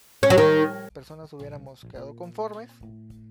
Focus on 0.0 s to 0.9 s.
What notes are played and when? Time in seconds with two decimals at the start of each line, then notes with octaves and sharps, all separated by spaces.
0.23 C#4
0.30 F#3
0.38 D#3